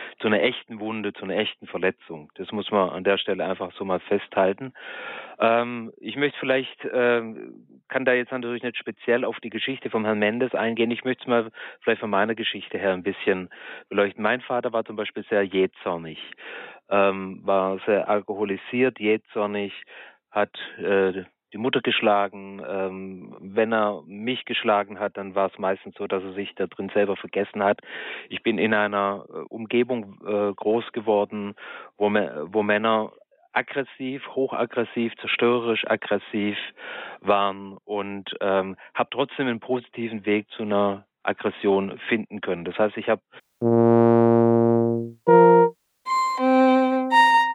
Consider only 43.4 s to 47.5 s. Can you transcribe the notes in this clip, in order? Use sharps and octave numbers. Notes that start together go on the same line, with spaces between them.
A#2
F3 A#4
C6
C4
A#5